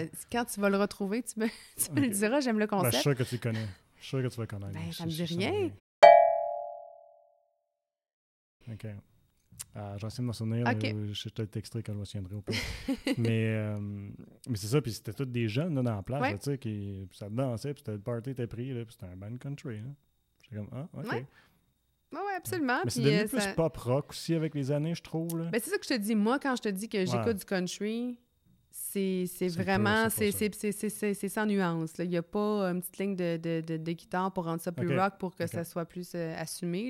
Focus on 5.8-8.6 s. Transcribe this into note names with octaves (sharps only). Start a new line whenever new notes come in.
D5 E5 F5 G#5